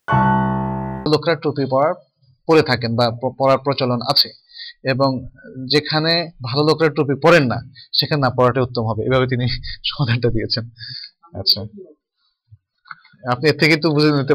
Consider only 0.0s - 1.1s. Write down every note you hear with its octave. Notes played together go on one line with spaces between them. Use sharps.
C2 A5 C#6 F#6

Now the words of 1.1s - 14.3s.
লোকরা টুপি পরার পরে থাকেন বা পরার প্রচলন আছে। এবং যেখানে ভালো লোকরা টুপি পরেন না, সেখানে না পরাটাই উত্তম হবে। এভাবে তিনি সমাধানটা দিয়েছেন। আচ্ছা। আপনি এর থেকে তো বুঝে নিতে